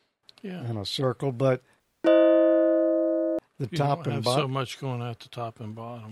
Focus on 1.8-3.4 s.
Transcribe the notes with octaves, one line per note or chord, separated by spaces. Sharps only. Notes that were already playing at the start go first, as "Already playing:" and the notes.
E4 C5 D#5